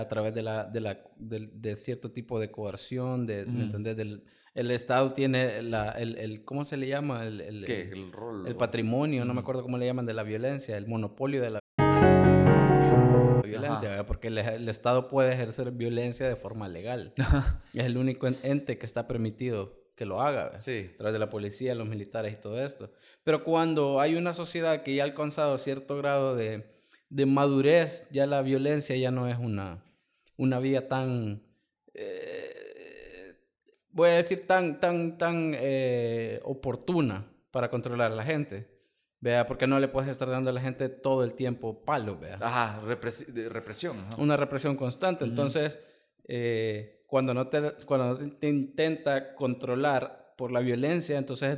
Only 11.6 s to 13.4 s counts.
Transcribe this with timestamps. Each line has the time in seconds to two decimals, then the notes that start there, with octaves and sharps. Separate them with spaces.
11.78 F#1 D#4 G#4
11.96 G#4
12.01 F#2 C#4 F#4
12.24 F#1 C#4 F#4
12.46 F#1 D#3 G#3
12.70 F#4
12.92 B2
13.14 B3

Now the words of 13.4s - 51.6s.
violencia. ¿verdad? porque el, Estado puede ejercer violencia de forma legal. es el único en- ente que está permitido que lo haga. Sí. a través de la policía, los militares y todo esto. Pero cuando hay una sociedad que ya ha alcanzado cierto grado de, de madurez, ya la violencia ya no es una, una vía tan, eh, voy a decir, tan, tan, tan eh, oportuna para controlar a la gente. Vea, porque no le puedes estar dando a la gente todo el tiempo palo, vea Ajá, de represión. ajá. una represión constante. Entonces, eh, cuando, no te, cuando no te, te intenta controlar por la violencia, entonces es